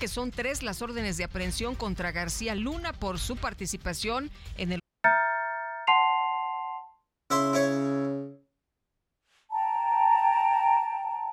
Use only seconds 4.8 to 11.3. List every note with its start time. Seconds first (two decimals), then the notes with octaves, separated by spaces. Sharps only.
5.04 E5 A#5 F6 G6 A6 C#7
5.87 F#5 A5 C6 C7 F7
7.30 C#3 E4 E5 C6
7.53 E4 C#5
9.51 G5 A5 A#5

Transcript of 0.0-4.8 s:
que son tres las órdenes de aprehensión contra García Luna por su participación en el